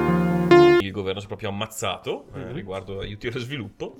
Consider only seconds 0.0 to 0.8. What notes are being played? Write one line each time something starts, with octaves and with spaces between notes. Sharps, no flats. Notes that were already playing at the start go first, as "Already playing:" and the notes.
Already playing: D#2 F4
F3
D#2
D3 F4